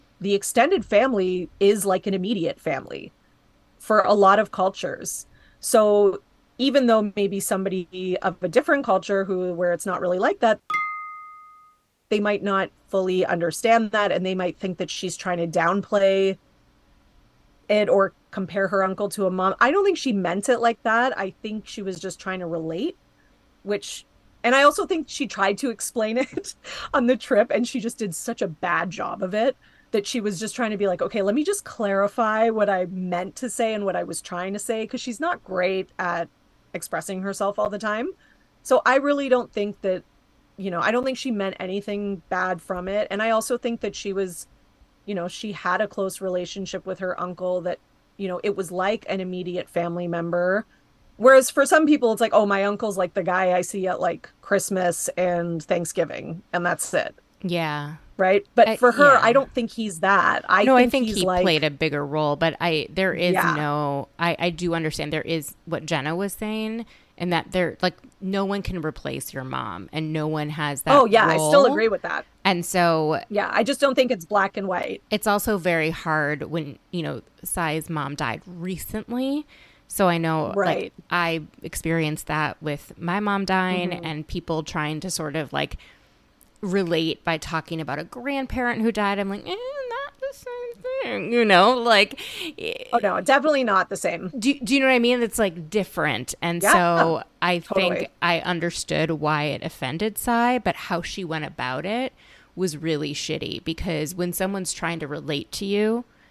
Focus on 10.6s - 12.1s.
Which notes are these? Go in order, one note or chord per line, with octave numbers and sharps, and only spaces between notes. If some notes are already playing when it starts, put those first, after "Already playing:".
D#6 C7